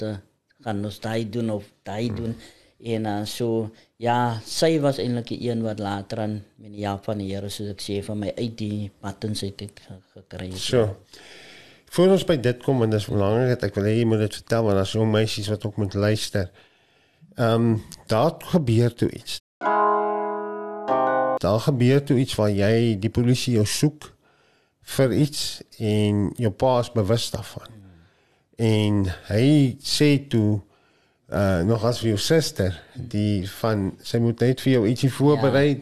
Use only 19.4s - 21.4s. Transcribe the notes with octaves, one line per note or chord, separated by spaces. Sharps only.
G#3 E4 F5 F#5
C3 D#3 G4 C#6
F#5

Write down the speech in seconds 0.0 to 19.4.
te gaan ons daai doen of daai hmm. doen en uh, so ja sy was eintlik die een wat later aan met die Japan die Here soos ek sê vir my uit die pattens uit het gekry. So. Voor ons by dit kom en dis belangrik dat ek wil hê jy moet dit vertel want daar's jong meisies wat ook moet luister. Ehm um, daar gebeur toe iets.